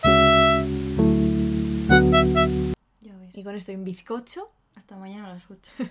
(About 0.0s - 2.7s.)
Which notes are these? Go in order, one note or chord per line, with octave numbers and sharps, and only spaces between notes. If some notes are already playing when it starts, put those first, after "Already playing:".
D2 C#3 G#3 C#4 F#4 E5
D2 D3 F#3 A3 E4
D2 D3 F#3 B3 F#4 F#5
E5
E5